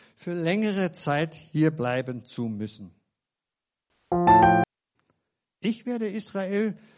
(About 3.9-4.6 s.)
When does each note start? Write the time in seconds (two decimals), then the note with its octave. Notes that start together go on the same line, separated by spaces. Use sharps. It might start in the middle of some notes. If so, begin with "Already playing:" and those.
4.12 F3
4.27 A2 A5
4.42 F3 G5